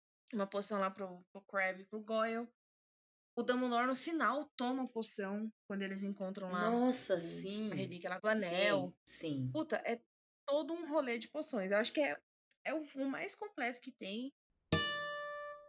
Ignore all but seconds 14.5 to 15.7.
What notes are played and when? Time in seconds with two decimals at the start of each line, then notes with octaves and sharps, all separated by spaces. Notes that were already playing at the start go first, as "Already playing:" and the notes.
14.72 D5